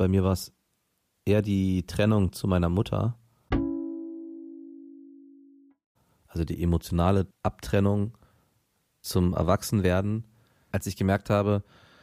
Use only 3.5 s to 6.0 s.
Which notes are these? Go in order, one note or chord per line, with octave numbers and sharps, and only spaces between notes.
C#4 E4